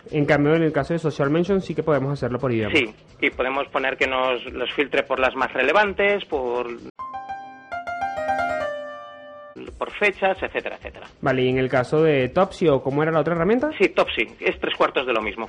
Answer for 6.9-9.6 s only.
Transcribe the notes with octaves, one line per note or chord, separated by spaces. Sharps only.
C6
G5
G5
F5
F5
G5
D#5
G5
F5
D#5
D5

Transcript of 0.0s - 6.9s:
En cambio, en el caso de Social Mention sí que podemos hacerlo por idioma. Sí, y podemos poner que nos los filtre por las más relevantes, por,